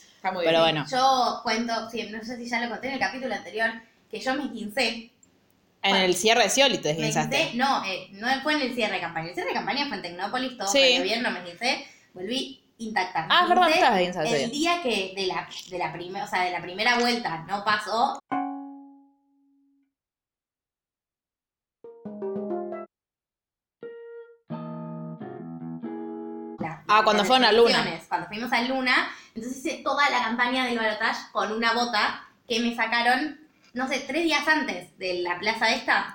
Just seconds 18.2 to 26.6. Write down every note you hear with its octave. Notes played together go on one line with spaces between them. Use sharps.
C#4 F#5 G5 C6
A#4
G#3
G4
G#3
F4
E5
A#4
E3 A#3 D#5 G5 A5
G#2 C3 G#3 F4 F#4
E2
E2
A#3 E4 G#4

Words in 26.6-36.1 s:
la- Ah, cuando las fueron a Luna. Cuando fuimos a Luna, entonces hice toda la campaña del balotaje con una bota que me sacaron, no sé, tres días antes de la plaza esta.